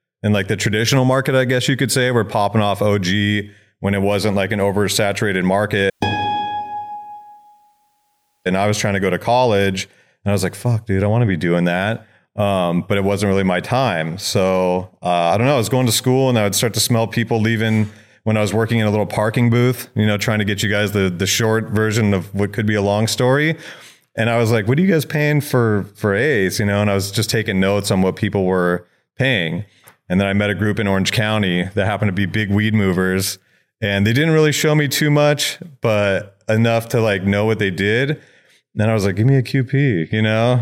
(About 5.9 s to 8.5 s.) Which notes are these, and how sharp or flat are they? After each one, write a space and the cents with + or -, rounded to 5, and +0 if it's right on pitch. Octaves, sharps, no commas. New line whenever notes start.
G#5 +5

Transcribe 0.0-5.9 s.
in like the traditional market, I guess you could say, were popping off OG when it wasn't like an oversaturated market.